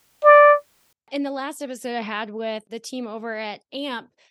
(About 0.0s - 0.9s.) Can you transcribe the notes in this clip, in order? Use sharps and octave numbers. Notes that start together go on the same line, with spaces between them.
D5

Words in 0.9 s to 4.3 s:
In the last episode I had with the team over at AMP,